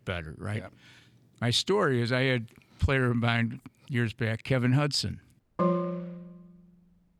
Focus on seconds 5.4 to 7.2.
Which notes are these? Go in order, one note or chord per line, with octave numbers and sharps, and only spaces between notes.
F3 G3 F4 C#5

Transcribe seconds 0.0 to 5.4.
better, right? Yeah. My story is I had a player of mine years back, Kevin Hudson,